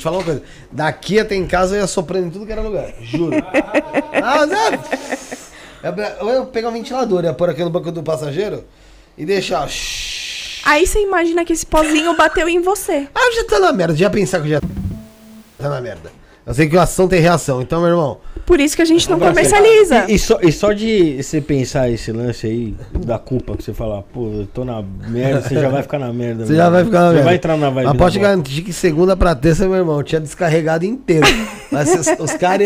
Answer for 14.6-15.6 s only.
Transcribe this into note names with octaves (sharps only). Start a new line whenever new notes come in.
E3
F#3
F3
G2
A3